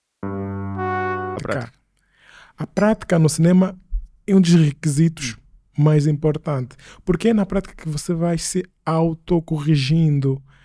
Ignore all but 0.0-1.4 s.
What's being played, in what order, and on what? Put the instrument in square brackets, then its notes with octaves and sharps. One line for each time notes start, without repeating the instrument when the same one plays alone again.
[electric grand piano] G2
[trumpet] F#4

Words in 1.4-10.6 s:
A prática. A prática no cinema é um dos requisitos mais importantes. Porque é na prática que você vai se autocorrigindo.